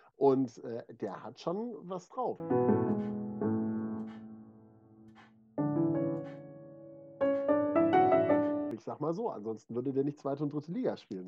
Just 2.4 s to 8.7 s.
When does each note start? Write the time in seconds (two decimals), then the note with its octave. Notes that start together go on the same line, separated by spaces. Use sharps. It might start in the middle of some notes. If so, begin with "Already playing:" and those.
Already playing: E3 E4
2.50 B2 B3
2.68 A2 A3
2.87 G#3
3.41 A2 A3
5.58 D3 D4
5.76 E3 E4
5.94 C#4 C#5
7.21 C#4 C#5
7.48 D4 D5
7.75 E4 E5
7.93 F#4 F#5
8.11 E4 E5
8.29 D4 D5